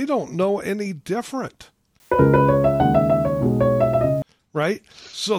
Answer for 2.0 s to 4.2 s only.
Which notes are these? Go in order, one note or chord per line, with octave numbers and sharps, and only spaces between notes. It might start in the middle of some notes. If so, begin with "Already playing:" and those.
B4
C#2 C#3 G#3 A#4
B4
C#5
E5
D#2 C#3 G#3 F#5
E5
E5
C#5
B1 B2 G#3
C#5
E5
E5
C#3 D#5